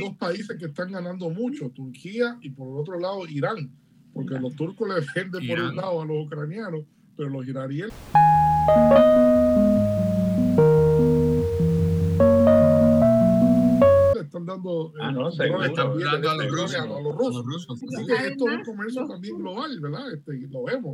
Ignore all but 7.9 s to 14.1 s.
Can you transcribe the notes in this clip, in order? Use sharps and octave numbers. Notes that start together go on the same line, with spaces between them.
D#3 G#5
D#2
D#2
D#5
A#3
C#5
B3 D#5
B3
D#2
G#3
G#2
F#3
F#3
B3
D#3 A#4
E2
B3
E2
F#2
E3
F#2
F#2
A#3 C#5
A#3
D#5
D#3
A#3
B2 E5
F#3
B3
B3
F#2 C#5